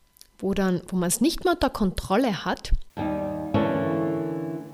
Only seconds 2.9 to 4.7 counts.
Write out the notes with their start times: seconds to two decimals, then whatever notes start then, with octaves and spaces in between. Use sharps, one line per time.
2.97 D#2 G3 D#4
3.54 D3 E3 A3 A#3 C#4 E4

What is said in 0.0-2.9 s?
wo, dann, wo man es nicht mehr unter Kontrolle hat,